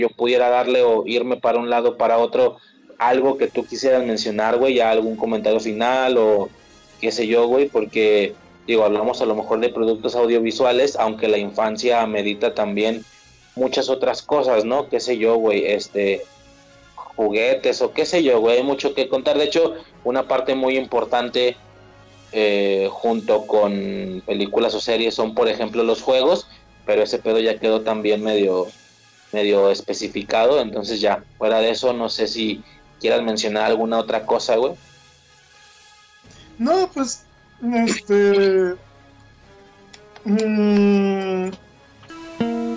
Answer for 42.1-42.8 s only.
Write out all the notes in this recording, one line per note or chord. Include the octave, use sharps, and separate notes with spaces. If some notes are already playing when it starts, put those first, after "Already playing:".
Already playing: E4
A#3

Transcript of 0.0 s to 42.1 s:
yo pudiera darle o irme para un lado para otro, algo que tú quisieras mencionar, güey, ya algún comentario final o qué sé yo, güey, porque digo, hablamos a lo mejor de productos audiovisuales, aunque la infancia medita también muchas otras cosas, ¿no? Qué sé yo, güey, este, juguetes o qué sé yo, güey, hay mucho que contar. De hecho, una parte muy importante eh, junto con películas o series son, por ejemplo, los juegos, pero ese pedo ya quedó también medio, medio especificado. Entonces ya, fuera de eso, no sé si quieras mencionar alguna otra cosa, güey. No, pues, este... Mmm,